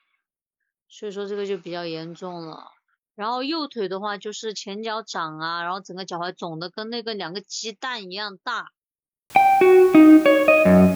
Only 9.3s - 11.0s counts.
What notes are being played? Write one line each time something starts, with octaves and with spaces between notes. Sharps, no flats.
G5
F#4
D#4
C#5
D#5
F#2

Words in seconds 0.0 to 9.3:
所以说这个就比较严重了。然后右腿的话就是前脚掌啊，然后整个脚踝肿的跟那个两个鸡蛋一样大。